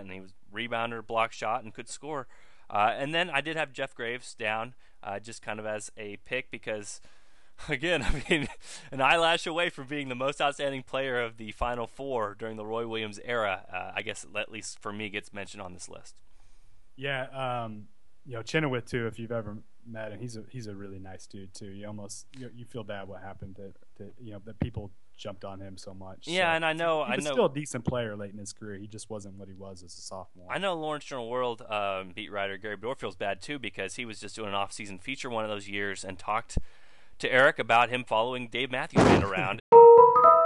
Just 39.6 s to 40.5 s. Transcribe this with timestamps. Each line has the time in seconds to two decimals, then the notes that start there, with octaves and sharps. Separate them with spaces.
39.72 A#4 A#5
39.97 B4 B5
40.16 D#6
40.24 E5 E6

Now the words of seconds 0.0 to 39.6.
And he was rebounder, block shot, and could score. Uh, and then I did have Jeff Graves down, uh, just kind of as a pick because again, I mean, an eyelash away from being the most outstanding player of the Final Four during the Roy Williams era. Uh, I guess at least for me, gets mentioned on this list. yeah, um, you know Chenoweth too. If you've ever met him, he's a he's a really nice dude too. You almost you, you feel bad what happened to, to you know that people jumped on him so much. Yeah, So, and I know, he I was know, still a decent player late in his career. He just wasn't what he was as a sophomore. I know Lawrence Journal World um, beat writer Gary Bedore feels bad too because he was just doing an off-season feature one of those years and talked to Eric about him following Dave Matthews Band around.